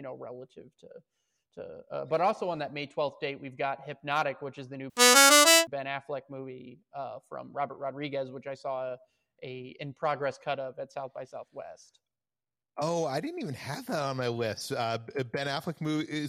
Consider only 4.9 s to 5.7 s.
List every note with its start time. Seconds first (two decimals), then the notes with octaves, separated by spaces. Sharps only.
4.99 B3
5.15 C#4
5.30 D4
5.45 E4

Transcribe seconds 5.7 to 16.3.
Ben Affleck movie uh, from Robert Rodriguez, which I saw a, a in progress cut of at South by Southwest. Oh, I didn't even have that on my list. Uh, ben Affleck movie.